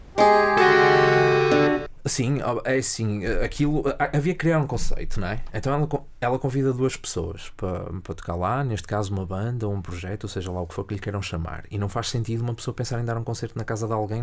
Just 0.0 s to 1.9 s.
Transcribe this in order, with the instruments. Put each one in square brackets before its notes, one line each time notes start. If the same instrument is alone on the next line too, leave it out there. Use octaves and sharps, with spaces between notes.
[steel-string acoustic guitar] G#3 G#4 [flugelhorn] G4
[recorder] F#4 [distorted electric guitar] A4 F#5
[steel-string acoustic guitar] D3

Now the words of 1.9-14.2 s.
Sim, é assim, aquilo havia que criar um conceito, não é? Então ela, ela convida duas pessoas para, para tocar lá, neste caso uma banda ou um projeto, ou seja lá o que for que lhe queiram chamar. E não faz sentido uma pessoa pensar em dar um concerto na casa de alguém